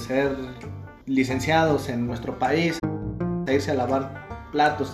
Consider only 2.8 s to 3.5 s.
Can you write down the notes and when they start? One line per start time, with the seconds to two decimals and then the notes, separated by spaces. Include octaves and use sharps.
2.83 G#2 D#3
3.02 A#1
3.20 A#1 F3